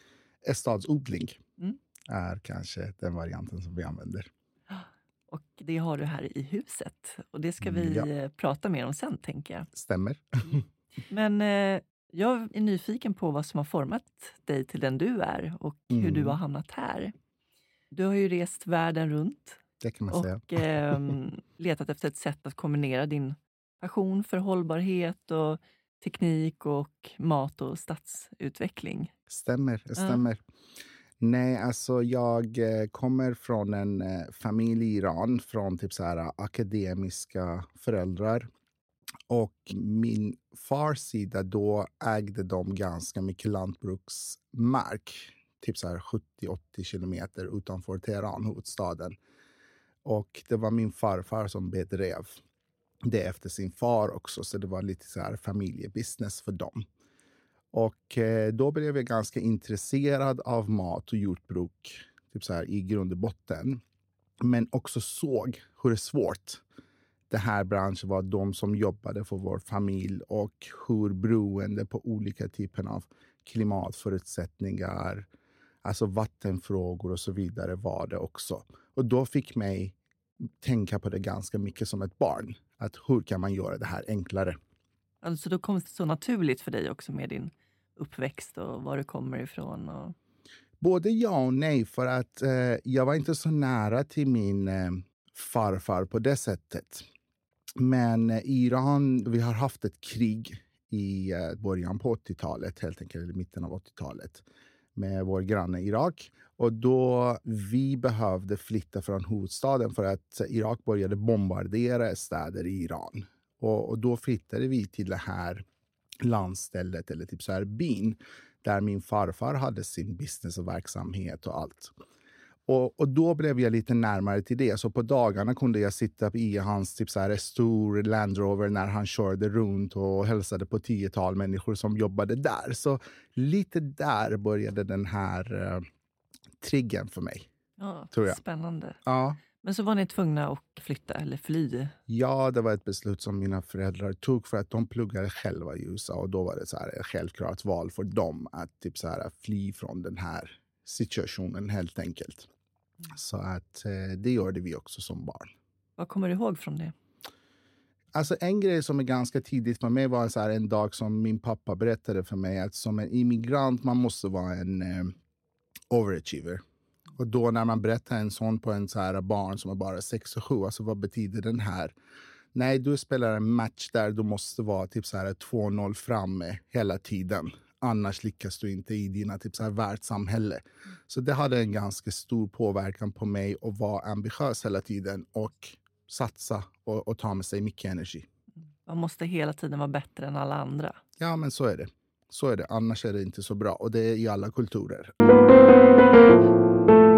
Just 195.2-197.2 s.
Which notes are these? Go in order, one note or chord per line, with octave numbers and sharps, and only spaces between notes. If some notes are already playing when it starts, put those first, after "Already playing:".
Already playing: G#2 F3 A#3 A#4
B3 B4
C4 C5
B3 B4
B3 B4
A#3 A#4
A2 F3 A3
A3 A4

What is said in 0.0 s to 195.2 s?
Stadsodling Mm. är kanske den varianten som vi använder. Och det har du här i huset. Och det ska vi Ja. eh, prata mer om sen, tänker jag. Stämmer. Men eh, jag är nyfiken på vad som har format dig till den du är och hur Mm. du har hamnat här. Du har ju rest världen runt Det kan man säga. och ehm, letat efter ett sätt att kombinera din passion för hållbarhet och teknik och mat och stadsutveckling. Stämmer. Stämmer. Nej, alltså jag eh, kommer från en eh, familj i Iran, från typ så här eh, akademiska föräldrar. Och min fars sida, då ägde de ganska mycket lantbruksmark. Typ så här 70-80 kilometer utanför Teheran, huvudstaden. Och det var min farfar som bedrev det efter sin far också, så det var lite så här familjebusiness för dem. Och eh, då blev jag ganska intresserad av mat och jordbruk typ så här, i grund och botten. Men också såg hur det svårt det här branschen var de som jobbade för vår familj och hur beroende på olika typer av klimatförutsättningar, alltså vattenfrågor och så vidare var det också. Och då fick mig tänka på det ganska mycket som ett barn. Att hur kan man göra det här enklare? Alltså då kom det så naturligt för dig också med din uppväxt och var du kommer ifrån. Och... Både ja och nej, för att eh, jag var inte så nära till min eh, farfar på det sättet. Men eh, Iran, vi har haft ett krig i eh, början på 80-talet, helt enkelt, eller mitten av 80-talet med vår granne Irak. Och då vi behövde flytta från huvudstaden för att Irak började bombardera städer i Iran. Och, och då flyttade vi till det här landstället, eller typ så här byn, där min farfar hade sin business och verksamhet och allt. Och, och då blev jag lite närmare till det. Så på dagarna kunde jag sitta i hans typ så här, stor Land Rover när han körde runt och hälsade på tiotal människor som jobbade där. Så lite där började den här uh, triggen för mig. Ja, Tror jag. Spännande. Ja. Men så var ni tvungna att flytta eller fly. Ja, det var ett beslut som mina föräldrar tog för att de pluggade själva i USA och då var det så här ett självklart val för dem att typ så här fly från den här situationen helt enkelt. Så att eh, det gjorde vi också som barn. Vad kommer du ihåg från det? Alltså en grej som är ganska tidigt för mig var så här en dag som min pappa berättade för mig att som en immigrant man måste vara en eh, overachiever. Och då när man berättar en sån på en så här barn som är bara 6 och 7, alltså vad betyder den här? Nej, du spelar en match där du måste vara typ så här 2-0 framme hela tiden. Annars lyckas du inte i dina typ så här världssamhälle. Så det hade en ganska stor påverkan på mig att vara ambitiös hela tiden och satsa och, och ta med sig mycket energi. Man måste hela tiden vara bättre än alla andra. Ja, men så är det. Så är det. Annars är det inte så bra. Och det är i alla kulturer.